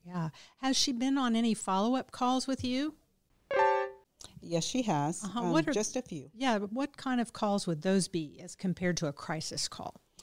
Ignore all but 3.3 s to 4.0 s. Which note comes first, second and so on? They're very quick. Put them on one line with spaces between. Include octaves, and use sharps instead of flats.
C#5 C5 G4 A5